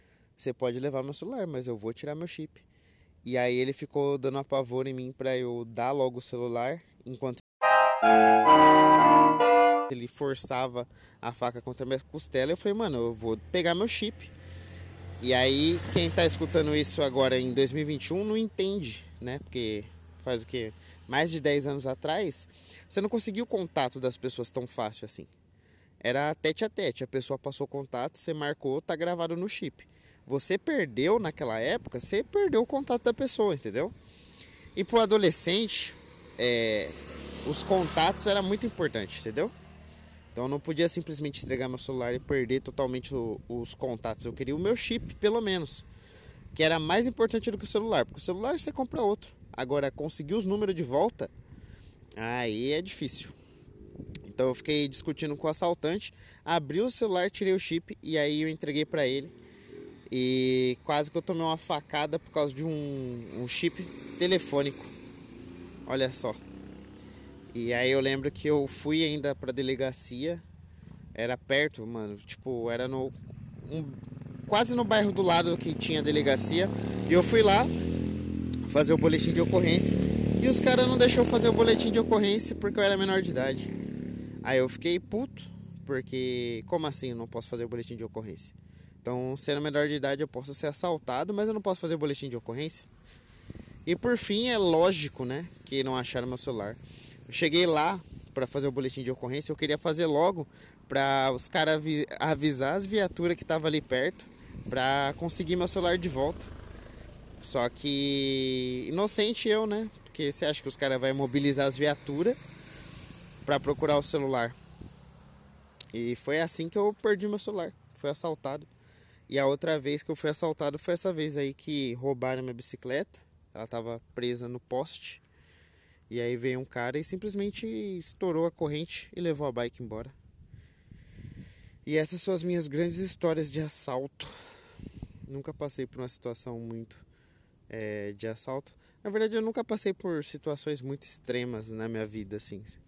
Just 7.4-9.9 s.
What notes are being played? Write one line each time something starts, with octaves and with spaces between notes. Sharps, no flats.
C5 D#5 E5 G5 G#5 A#5
A2 F5 F#5 G#5
F#2 D#3 G5 B5
A#2 D#3 D4 F5 B5
D4 B4 D5 F5